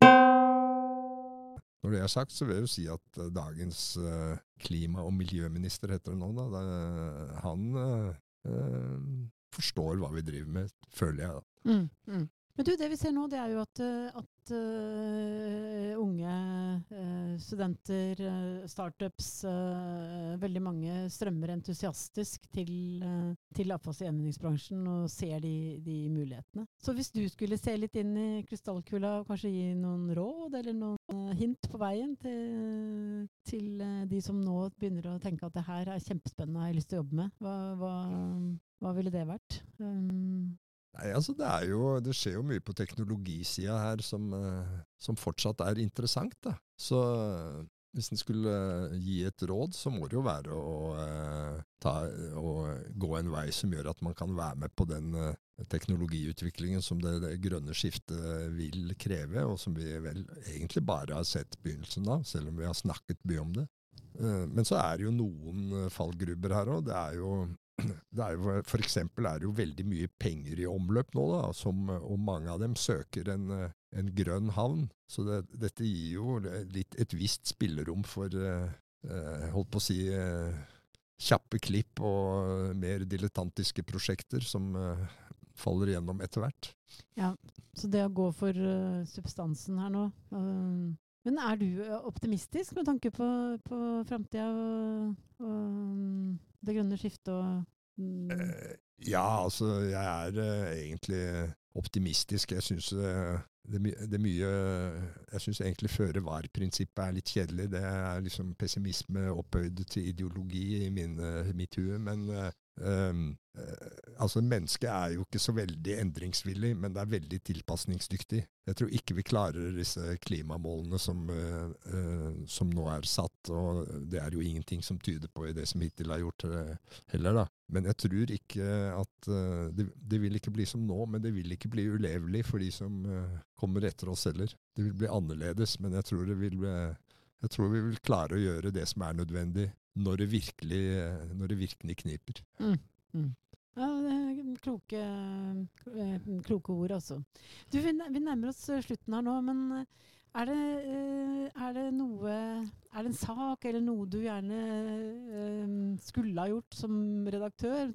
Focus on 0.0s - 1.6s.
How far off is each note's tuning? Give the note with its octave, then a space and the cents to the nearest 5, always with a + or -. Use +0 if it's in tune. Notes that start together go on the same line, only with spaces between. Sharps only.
C4 -45 C5 +5